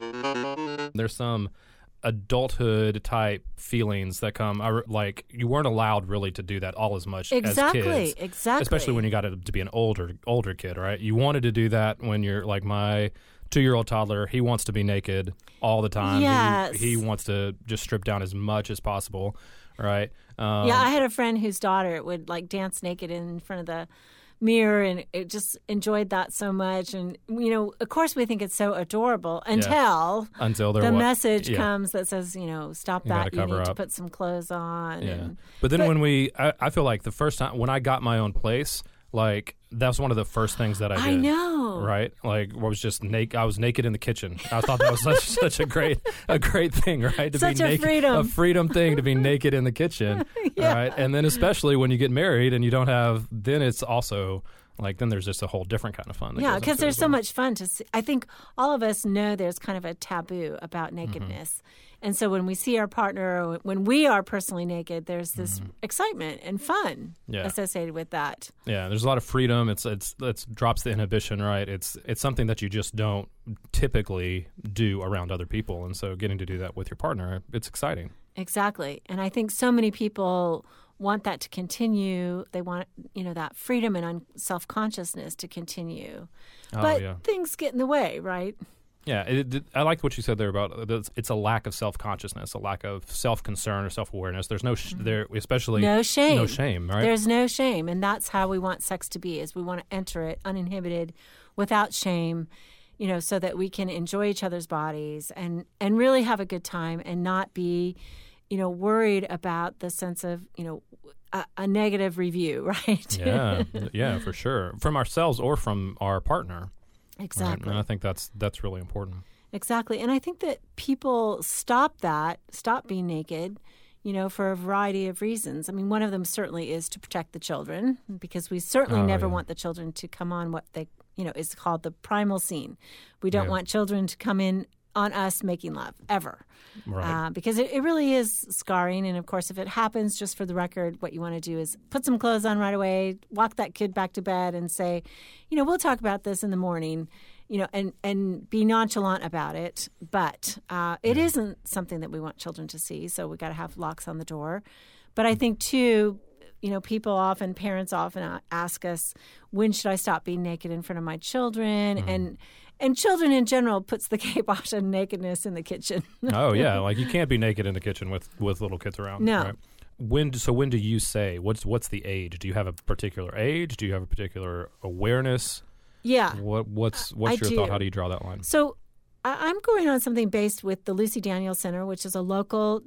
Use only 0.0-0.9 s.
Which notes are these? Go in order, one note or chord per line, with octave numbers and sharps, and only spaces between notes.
A#2
B2
C#3
B2
C#3
D#3
D3
D3